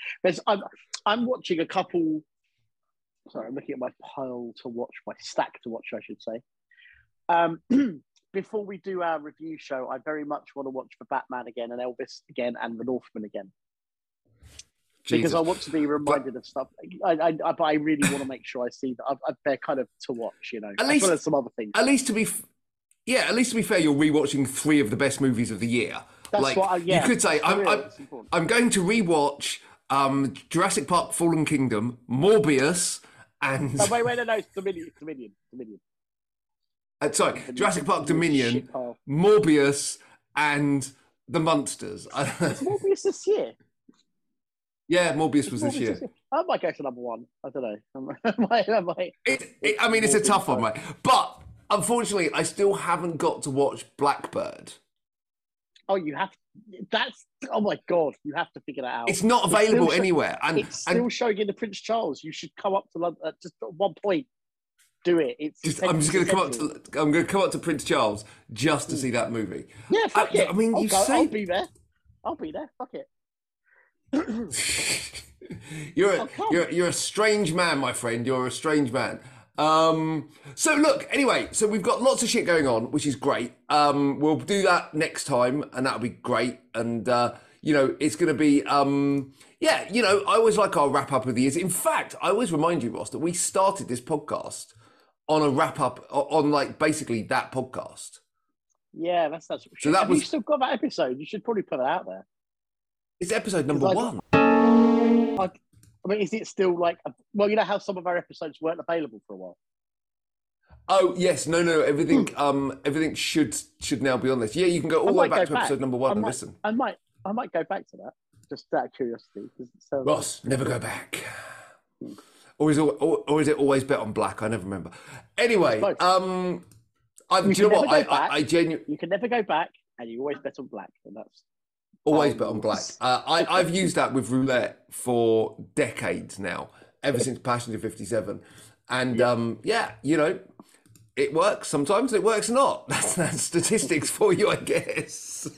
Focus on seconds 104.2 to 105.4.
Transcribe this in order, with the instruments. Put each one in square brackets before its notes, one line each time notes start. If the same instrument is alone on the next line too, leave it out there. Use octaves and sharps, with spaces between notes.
[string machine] A#3 [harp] C#4 A4 D#5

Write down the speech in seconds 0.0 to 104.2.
There's I'm I'm watching a couple sorry, I'm looking at my pile to watch, my stack to watch, I should say. Um before we do our review show, I very much want to watch the Batman again and Elvis again and the Northman again. Because I want to be reminded of stuff. I, I, I, but I really want to make sure I see that I, they're kind of to watch, you know, At as least- well as some other things. at least to be f- yeah at least to be fair you're rewatching three of the best movies of the year That's like what I, yeah, you could say I'm, I'm. I'm going to rewatch um, Jurassic Park Fallen Kingdom, Morbius, and No, wait, wait, no, no, it's Dominion, Dominion, Dominion. uh, sorry, Jurassic Park Dominion, Shit. Morbius, and The Monsters. Morbius this year. Yeah, Morbius was this Morbius year. I might go to number one. I don't know. I might, I might. It, it, I mean, it's a tough one, right? But unfortunately, I still haven't got to watch Blackbird. Oh, you have. That's. Oh my god, you have to figure that out. It's not It's available sho- anywhere, and, It's still and showing in the Prince Charles. You should come up to London at uh, just at one point. Do it. It's. just, I'm just going to come up to I'm going to come up to Prince Charles just to mm. see that movie. Yeah, fuck I- it. I mean, I'll you go. say- I'll be there. I'll be there. Fuck it. you're a, Oh, you're you're a strange man, my friend. You're a strange man. Um, so look, anyway, so we've got lots of shit going on, which is great. Um, we'll do that next time, and that'll be great. And uh, you know, it's going to be um, yeah. You know, I always like our wrap up of the years. In fact, I always remind you, Ross, that we started this podcast on a wrap up on like basically that podcast. Yeah, that's that's. So that Have was- you still got that episode? You should probably put it out there. It's episode number I, one.